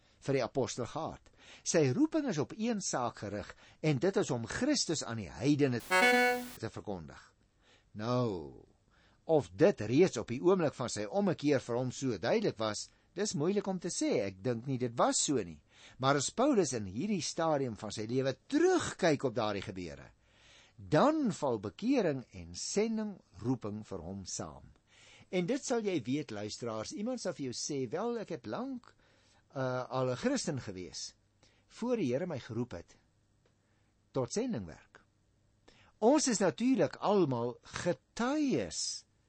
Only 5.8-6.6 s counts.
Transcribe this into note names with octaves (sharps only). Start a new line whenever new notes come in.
F#3
B3
B3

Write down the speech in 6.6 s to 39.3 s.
te verkondig. Nou, of dit reeds op die oomblik van sy ommekeer vir hom so duidelik was, dis moeilik om te sê. Ek dink nie dit was so nie. Maar as Paulus in hierdie stadium van sy lewe terugkyk op daardie gebeure, dan val bekering en sending roeping vir hom saam. En dit sal jy weet luisteraars, iemand sal vir jou sê, "Wel, ek het lank uh, al 'n Christen gewees." Voor die Here my geroep het tot sendingwerk. Ons is natuurlik almal getuies